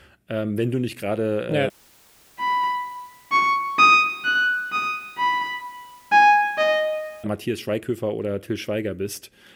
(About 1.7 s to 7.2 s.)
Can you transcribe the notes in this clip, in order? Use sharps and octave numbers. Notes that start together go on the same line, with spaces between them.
B5
C#6
D#6
F#6
D#6
B5
G#5
D#5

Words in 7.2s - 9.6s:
Matthias Schweighöfer oder Till Schweiger bist